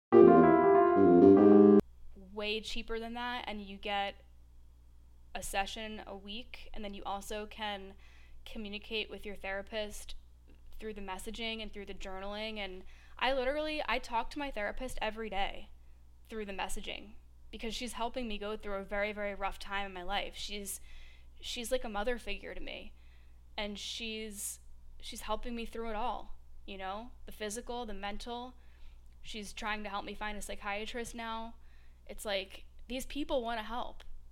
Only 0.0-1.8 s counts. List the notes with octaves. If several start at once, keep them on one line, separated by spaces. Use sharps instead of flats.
A#2 G4
F2
F4
E2
E4
G4
F4
G2
F2
G2
G#2 G4
G4